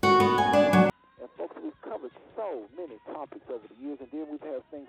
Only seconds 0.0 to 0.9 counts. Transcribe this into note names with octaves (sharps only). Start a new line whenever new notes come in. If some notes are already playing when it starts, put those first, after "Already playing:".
F#4
B3
G#5
D4
F#3